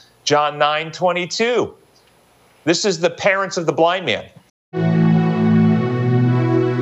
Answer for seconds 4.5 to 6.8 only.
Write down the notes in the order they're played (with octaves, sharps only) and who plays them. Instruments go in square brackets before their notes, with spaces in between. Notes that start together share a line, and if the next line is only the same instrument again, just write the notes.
[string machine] A2 E3 F#4
B2 F#4
E4